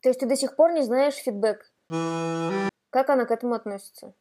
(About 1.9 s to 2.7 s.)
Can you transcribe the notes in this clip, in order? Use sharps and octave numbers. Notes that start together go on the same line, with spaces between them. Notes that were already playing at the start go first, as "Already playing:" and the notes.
E3
G3